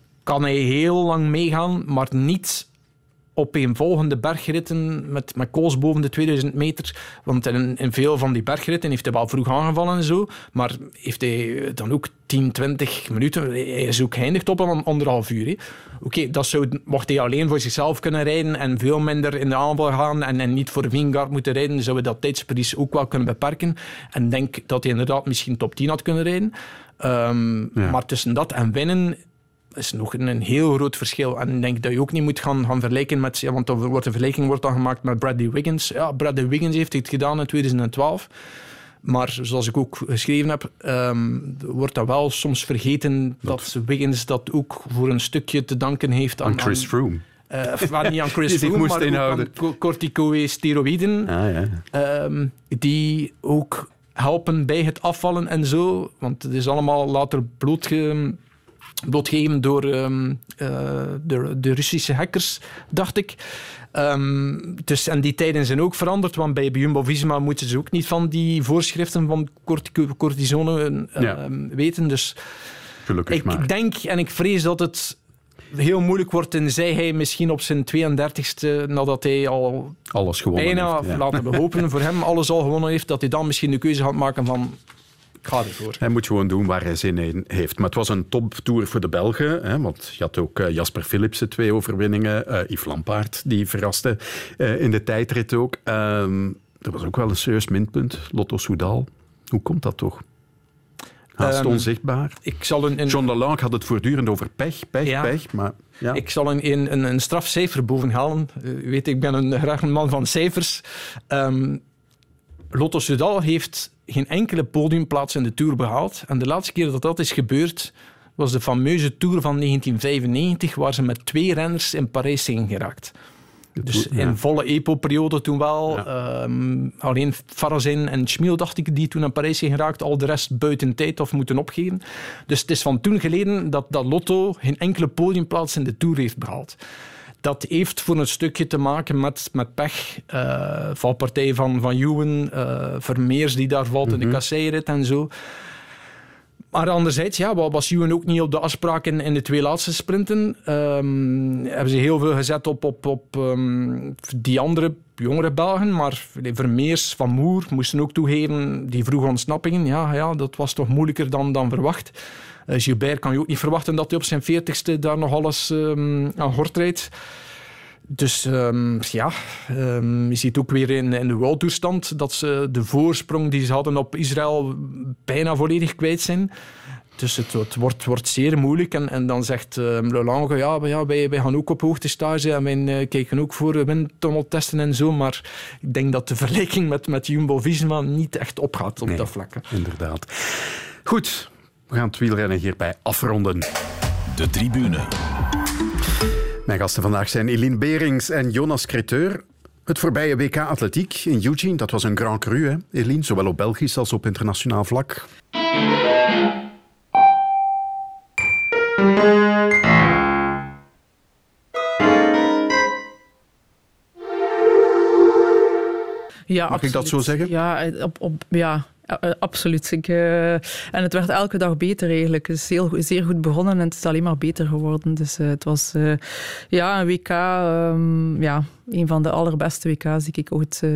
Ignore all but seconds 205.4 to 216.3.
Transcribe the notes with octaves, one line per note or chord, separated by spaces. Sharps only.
E4
D3 A3
A#4 B4
F#4 D#5
G#3 F4
G5
D7
A#4
G3
G#3
C7
A1
C#2
B4 E5 D#6
G#3 A#3 C#4 D#4 A4 C5 D#5
A#4 B4
C5 B5
F4 G4 A4 A#4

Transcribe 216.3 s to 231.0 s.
Ja, Mag absoluut. ik dat zo zeggen? Ja, op, op, ja absoluut. Ik, uh, en het werd elke dag beter eigenlijk. Het is heel, zeer goed begonnen en het is alleen maar beter geworden. Dus uh, het was uh, ja, een WK, um, ja, een van de allerbeste WK's die ik ooit